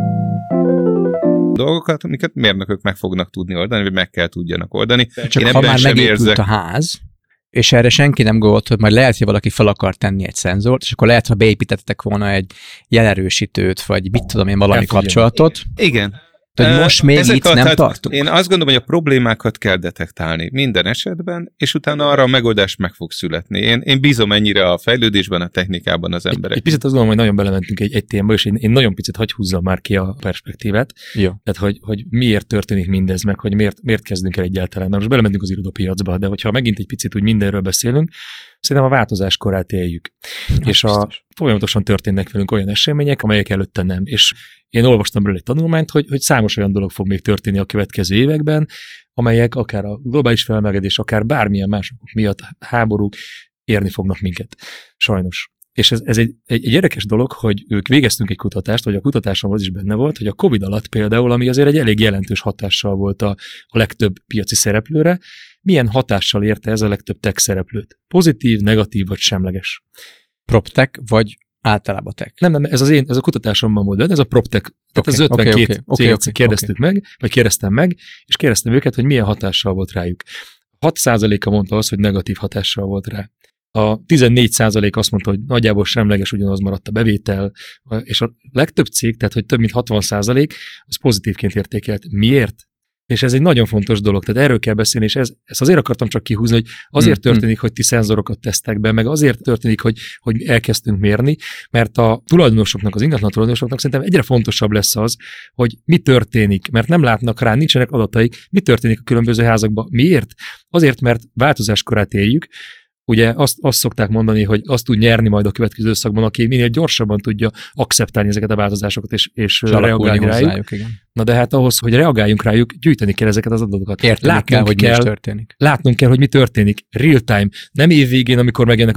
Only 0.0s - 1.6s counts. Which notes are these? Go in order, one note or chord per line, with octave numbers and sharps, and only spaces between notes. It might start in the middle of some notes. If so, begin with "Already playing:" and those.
Already playing: A2 E3 G3 F5
F3 C4 F4 E5
B4
C5
B4
A4
G4
B4
E5
F3 B3 D4 F4 D5